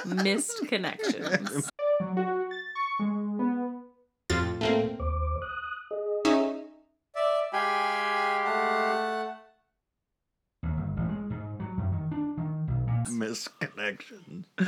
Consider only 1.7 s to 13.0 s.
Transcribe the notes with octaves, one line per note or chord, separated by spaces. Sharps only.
D5
F#3
F#4
A6
C#6
G#3
B3
F2 A2 F4 A6
A3 A#3 C4
D#2 C5 D6
D#6 F#6
G#4 D#5
C#4 D#4 E5
D5 E5
G#3 G4 F5 G5 G#5 B5
A3 F#5 A5
D#2
G1
A1
G#3
G#2
F#3
F#2
D#3
D4
D#3
B1
A#2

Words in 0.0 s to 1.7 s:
Missed connections.